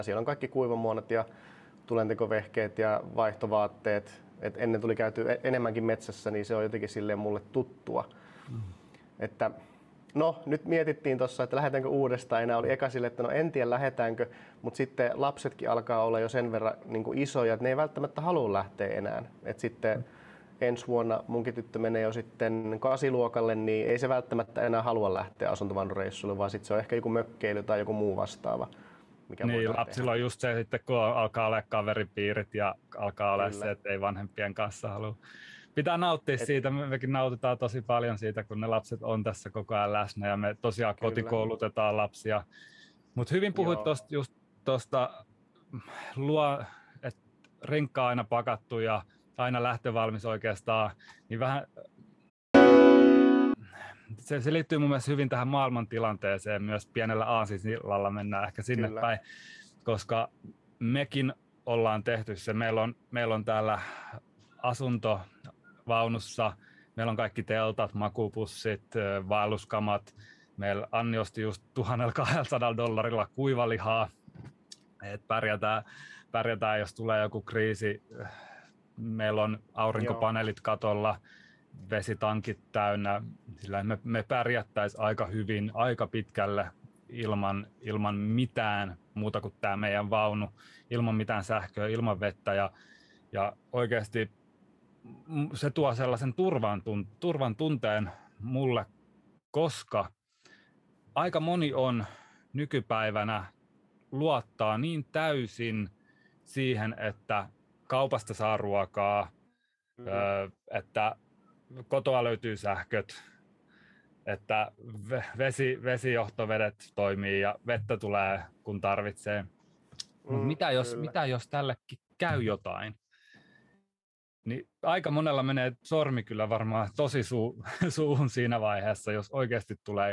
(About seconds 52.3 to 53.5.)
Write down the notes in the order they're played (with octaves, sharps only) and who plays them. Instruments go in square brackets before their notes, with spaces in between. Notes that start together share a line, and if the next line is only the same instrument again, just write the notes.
[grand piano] B3 C#4 E4 F#4